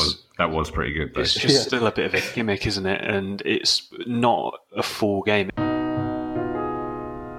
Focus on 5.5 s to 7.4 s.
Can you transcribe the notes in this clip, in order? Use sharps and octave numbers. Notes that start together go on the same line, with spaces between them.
B2 D#4
B2
B2 F4
G#4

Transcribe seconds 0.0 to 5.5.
was that was pretty good. Though. it's just Yeah. still a bit of a gimmick, isn't it? And it's not a full game.